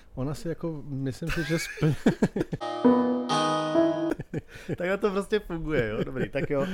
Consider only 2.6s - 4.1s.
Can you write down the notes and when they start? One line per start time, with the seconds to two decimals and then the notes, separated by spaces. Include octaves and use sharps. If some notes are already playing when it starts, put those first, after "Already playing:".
Already playing: A#2 A#3 D#4
2.84 B3
3.29 D#3 G#3 B3 D#4
3.75 E4